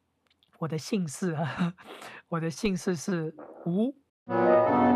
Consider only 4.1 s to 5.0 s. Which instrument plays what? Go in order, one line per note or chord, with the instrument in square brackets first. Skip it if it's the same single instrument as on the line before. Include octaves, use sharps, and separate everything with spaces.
[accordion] A#2 F#3 B3
[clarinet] D#5
[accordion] G2 C#3 A4 [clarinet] B3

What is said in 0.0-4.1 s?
我的姓氏啊，我的姓氏是吴